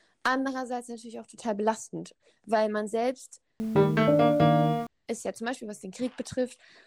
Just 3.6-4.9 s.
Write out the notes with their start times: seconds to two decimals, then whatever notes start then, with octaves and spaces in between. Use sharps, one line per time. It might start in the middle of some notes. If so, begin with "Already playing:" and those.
Already playing: A3
3.75 D#3 G3
3.97 A3
4.08 D4
4.19 A#3
4.40 D#3 A#3